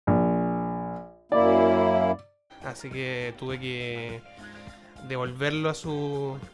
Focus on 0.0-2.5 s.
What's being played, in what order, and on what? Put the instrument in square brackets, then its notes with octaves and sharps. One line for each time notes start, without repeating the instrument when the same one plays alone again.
[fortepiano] A#1
[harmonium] F#2 A#3 E4 [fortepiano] D5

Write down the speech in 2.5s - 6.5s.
Así que tuve que devolverlo a su,